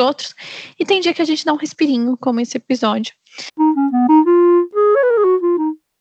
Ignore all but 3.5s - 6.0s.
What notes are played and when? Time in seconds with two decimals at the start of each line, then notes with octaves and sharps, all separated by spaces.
3.59 D#4
3.76 C#4
3.92 B3
4.09 D#4
4.26 F4
4.75 G#4
4.95 C#5
5.03 B4
5.11 A#4
5.17 G#4
5.24 F#4
5.42 F4
5.58 D#4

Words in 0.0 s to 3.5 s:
outros, e tem dia que a gente dá um respirinho, como esse episódio.